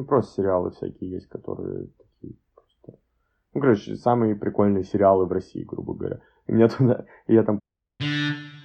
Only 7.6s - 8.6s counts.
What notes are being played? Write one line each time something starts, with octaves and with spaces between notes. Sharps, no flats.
D3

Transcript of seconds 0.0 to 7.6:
просто сериалы всякие есть, которые такие просто... Ну, короче, самые прикольные сериалы в России, грубо говоря. И меня туда, и я там